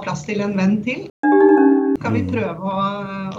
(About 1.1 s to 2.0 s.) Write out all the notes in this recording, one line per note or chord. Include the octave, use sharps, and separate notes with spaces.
D4
G4
D#4
D4
C#4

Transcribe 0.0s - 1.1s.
plass til en venn til,